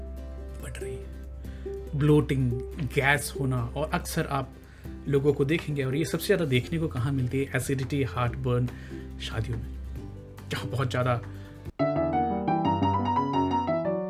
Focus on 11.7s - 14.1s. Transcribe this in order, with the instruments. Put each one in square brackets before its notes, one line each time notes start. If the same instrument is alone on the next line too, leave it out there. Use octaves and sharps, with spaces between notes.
[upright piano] D3 E5
E2 E5
A#3 F#5
G3
E3 G5
G2 A#5
G2 A#5
B5
B3
A#5
C#3 B5
F#2 A#5
B3 A#5
E3 E5
F#3 D5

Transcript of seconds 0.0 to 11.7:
बढ़ रही है। ब्लोटिंग गैस होना और अक्सर आप लोगों को देखेंगे और ये सबसे ज़्यादा देखने को कहाँ मिलती है? एसिडिटी हार्ट बर्न शादियों में, जहाँ बहुत ज़्यादा